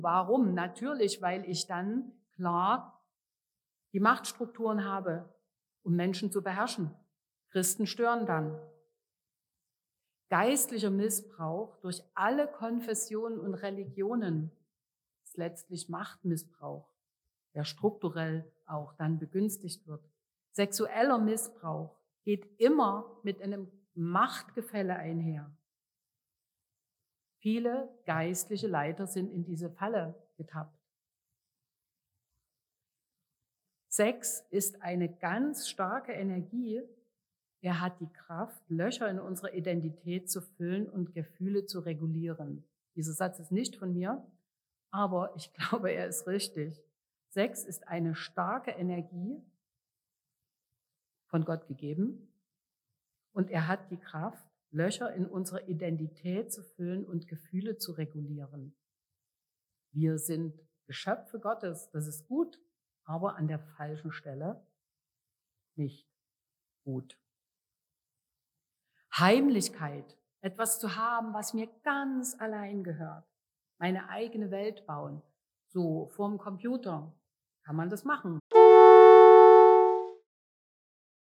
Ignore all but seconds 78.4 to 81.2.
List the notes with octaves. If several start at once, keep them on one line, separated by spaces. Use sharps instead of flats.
F#4 A4